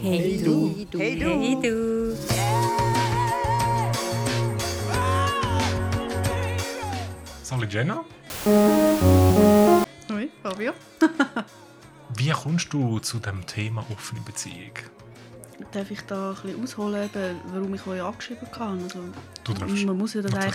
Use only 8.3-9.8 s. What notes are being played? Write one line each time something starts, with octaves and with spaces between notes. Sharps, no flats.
G#3
D#4
F#2
G#3
F4